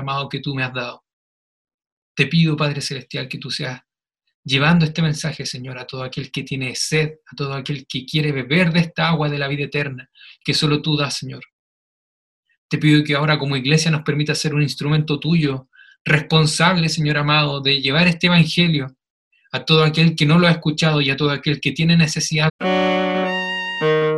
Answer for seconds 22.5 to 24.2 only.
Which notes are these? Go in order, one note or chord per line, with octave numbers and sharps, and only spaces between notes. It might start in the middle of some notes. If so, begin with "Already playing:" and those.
F#3 D4
A#5
D#3